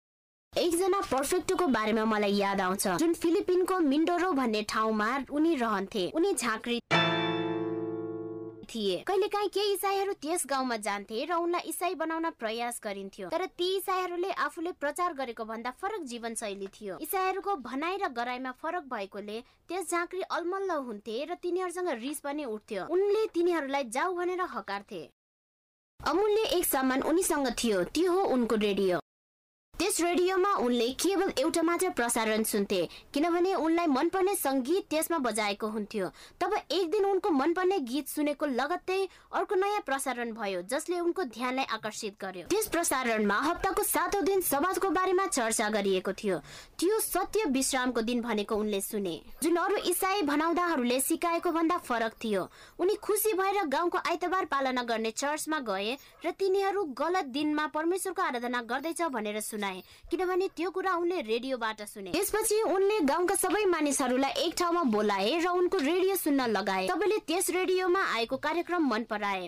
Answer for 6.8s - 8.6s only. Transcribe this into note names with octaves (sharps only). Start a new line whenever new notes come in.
A2 E3 F3 D#5 A5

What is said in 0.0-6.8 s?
एकजना पर्फेक्टको बारेमा मलाई याद आउँछ। जुन फिलिपिनको मिन्डोरो भन्ने ठाउँमा उनी रहन्थे। उनी झाँक्री